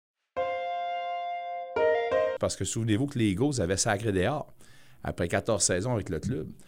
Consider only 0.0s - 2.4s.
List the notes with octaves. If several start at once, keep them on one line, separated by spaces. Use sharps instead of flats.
C5 F5
A#4 D#5
F5
C5 D#5